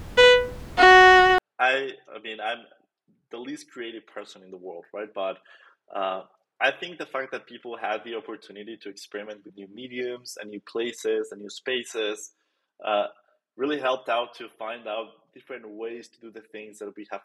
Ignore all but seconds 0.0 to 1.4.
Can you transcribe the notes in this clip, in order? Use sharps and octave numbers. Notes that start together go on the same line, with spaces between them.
B4
F#4